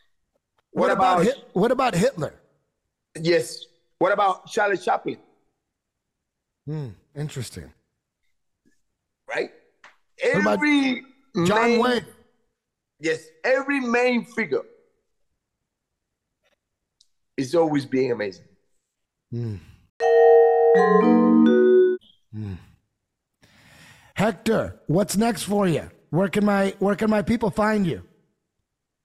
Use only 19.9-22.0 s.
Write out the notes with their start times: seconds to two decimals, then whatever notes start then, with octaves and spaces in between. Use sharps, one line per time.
20.00 A#4 E5 F#5 G5
20.75 F#3 G#4 A4 F#5 C6
21.01 A#3 D#4 B4
21.46 F#4